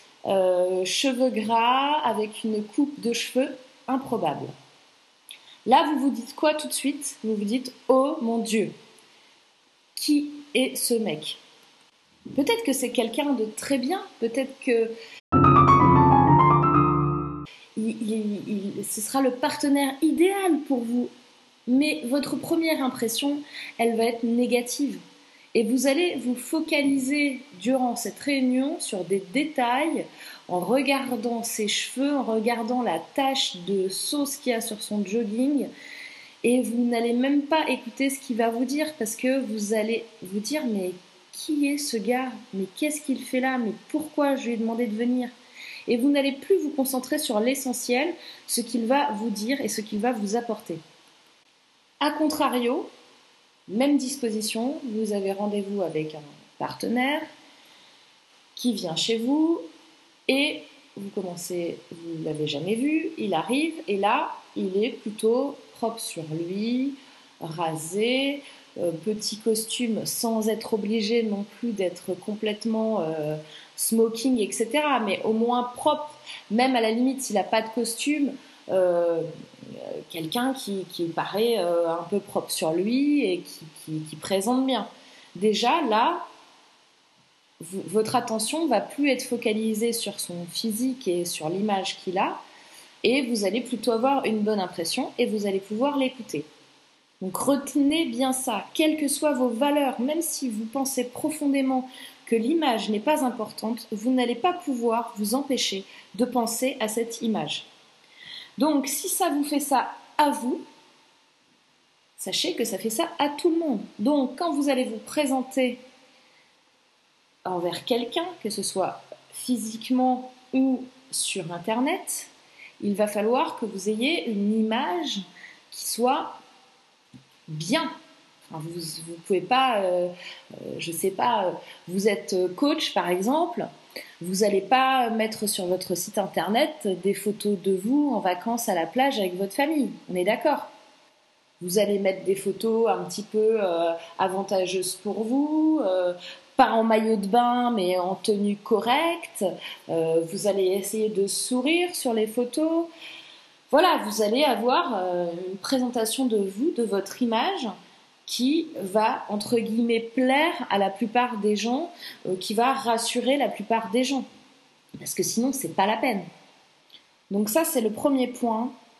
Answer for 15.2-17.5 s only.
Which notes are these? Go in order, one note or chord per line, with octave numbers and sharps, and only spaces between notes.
G1 F2 C#3 F3 E6
D#6
D6
C#6
G1 F2 C#3 F3 B5
A5
G#5
D2 D3 F3 A#5
C6
D6
E6
D2 D3 F3 D#6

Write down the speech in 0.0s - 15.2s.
cheveux gras, avec une coupe de cheveux improbable. Là, vous vous dites quoi tout de suite? Vous vous dites Oh mon Dieu, qui est ce mec Peut-être que c'est quelqu'un de très bien, peut-être que